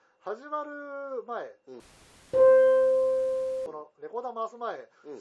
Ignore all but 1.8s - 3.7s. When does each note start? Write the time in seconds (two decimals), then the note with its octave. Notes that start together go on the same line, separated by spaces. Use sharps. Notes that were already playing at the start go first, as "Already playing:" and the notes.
2.34 C5